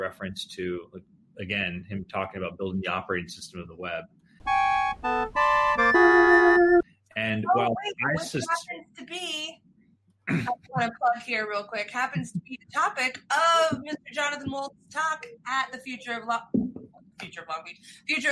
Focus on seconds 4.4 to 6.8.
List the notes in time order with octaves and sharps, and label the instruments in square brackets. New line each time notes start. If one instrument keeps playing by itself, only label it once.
[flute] G5 [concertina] G#5 C#6
[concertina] B3 A5 [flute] A4
[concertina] D5 A5 B5 [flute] C6
[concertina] A#3 C5 D6 [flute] A6
[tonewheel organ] F4 [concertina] F#4 G#4 B5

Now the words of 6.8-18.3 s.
And Oh, while wait, I sus- happens to be, I want to plug here real quick, happens to be the topic of Mr. Jonathan Wold's talk at the Future of Long, Future of Long Beach, Future